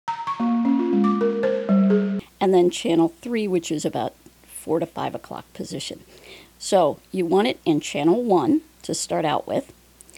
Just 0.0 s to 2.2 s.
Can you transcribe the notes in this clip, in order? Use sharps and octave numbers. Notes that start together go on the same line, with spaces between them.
A#5
C#6
A#3
C#4
F4
G#3
D6
A#4
C5
G3
G#4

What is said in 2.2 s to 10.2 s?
and then channel three, which is about four to five o'clock position. So you want it in channel one to start out with.